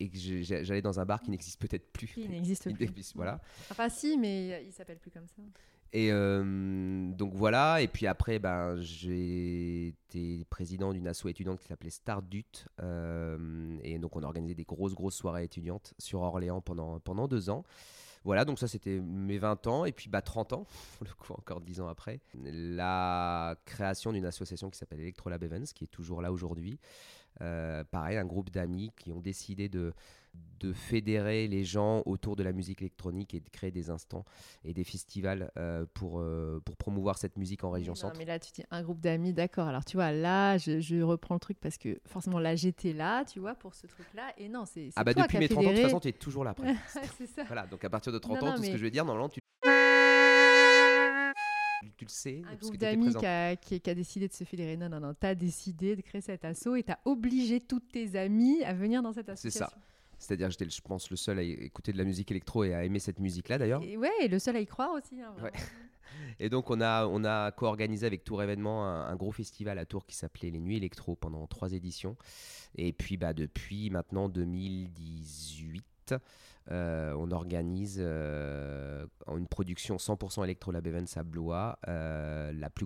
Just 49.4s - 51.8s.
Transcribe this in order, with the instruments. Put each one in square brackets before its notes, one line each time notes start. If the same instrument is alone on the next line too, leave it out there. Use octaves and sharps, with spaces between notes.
[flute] C#4 [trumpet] B4
[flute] G#5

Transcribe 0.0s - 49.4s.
Et que j'allais dans un bar qui n'existe peut-être plus. Qui n'existe plus. Voilà. Enfin, si, mais il s'appelle plus comme ça. Et euh, donc voilà, et puis après, ben, j'ai été président d'une asso étudiante qui s'appelait Stardut. Euh, et donc on a organisé des grosses, grosses soirées étudiantes sur Orléans pendant, pendant deux ans. Voilà, donc ça c'était mes 20 ans, et puis bah, 30 ans, le coup encore 10 ans après, la création d'une association qui s'appelle Electrolab Events, qui est toujours là aujourd'hui. Euh, pareil, un groupe d'amis qui ont décidé de, de fédérer les gens autour de la musique électronique et de créer des instants et des festivals euh, pour, euh, pour promouvoir cette musique en région centre. mais là, tu dis un groupe d'amis, d'accord. Alors, tu vois, là, je, reprends le truc parce que forcément, là, j'étais là, tu vois, pour ce truc-là. Et non, c'est. Ah, bah, depuis mes 30 ans, de toute façon, tu es toujours là après. c'est ça. Voilà, donc à partir de 30 ans, tout ce que je vais dire, normalement, tu,